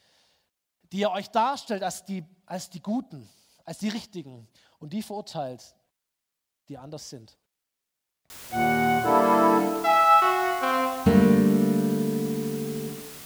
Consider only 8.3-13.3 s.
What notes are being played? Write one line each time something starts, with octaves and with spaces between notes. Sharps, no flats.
D#2 A#2 F#5
D3 G3 A#3 E4 A4
E5 G#5 E6
F#4 F5
C4
D3 G3 A3 A#3 D4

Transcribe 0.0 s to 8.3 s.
die ihr euch darstellt als die, als die Guten, als die Richtigen und die verurteilt, die anders sind.